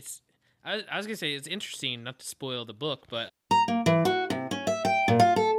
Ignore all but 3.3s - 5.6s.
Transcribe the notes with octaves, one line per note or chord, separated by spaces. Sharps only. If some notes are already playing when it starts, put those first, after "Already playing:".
A#5
A#3
E3
F#4
C3
C#4
E5
G5
A#2
F4
A4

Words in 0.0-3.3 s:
it's. I was, I was going to say it's interesting, not to spoil the book, but